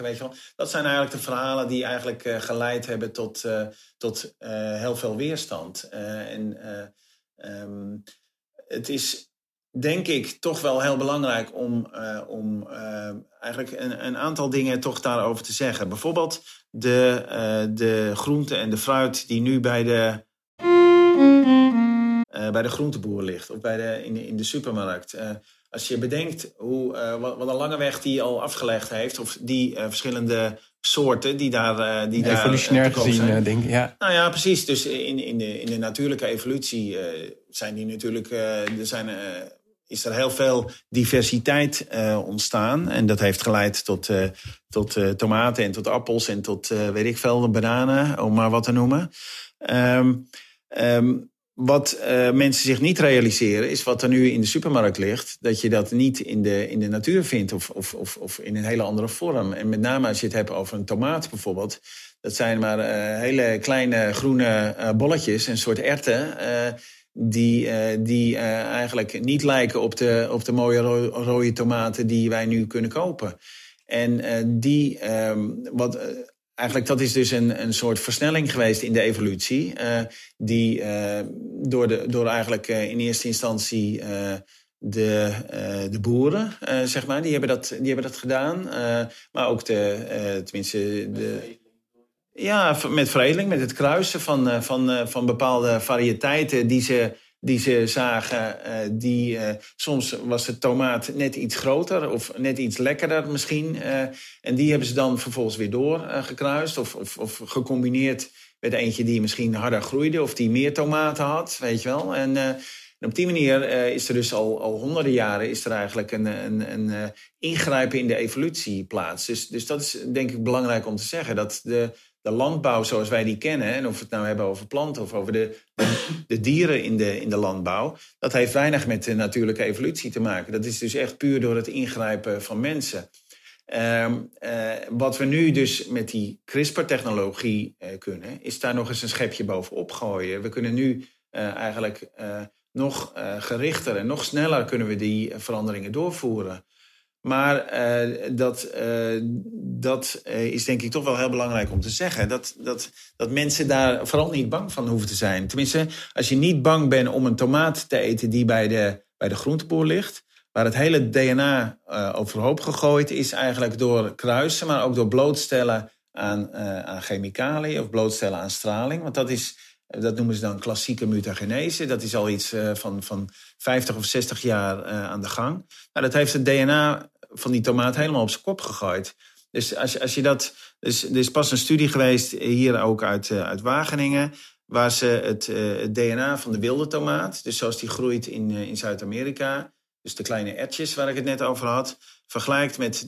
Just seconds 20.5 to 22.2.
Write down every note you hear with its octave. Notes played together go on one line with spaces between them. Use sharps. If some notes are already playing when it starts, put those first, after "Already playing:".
F4
C#4
C4
A#3